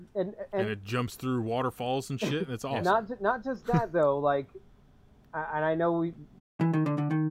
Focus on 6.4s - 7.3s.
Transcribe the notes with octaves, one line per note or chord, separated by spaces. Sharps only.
E3
D#3
D3
D3
D#3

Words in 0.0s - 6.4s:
and and, and, it jumps through waterfalls and shit, and it's awesome. not ju- not just that though. Like, I- and I know we